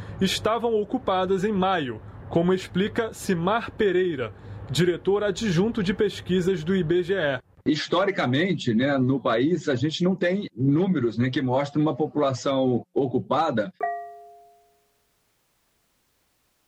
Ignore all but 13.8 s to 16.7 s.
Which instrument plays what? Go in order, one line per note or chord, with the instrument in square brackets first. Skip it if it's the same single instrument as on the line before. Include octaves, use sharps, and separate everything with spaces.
[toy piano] G#4 F5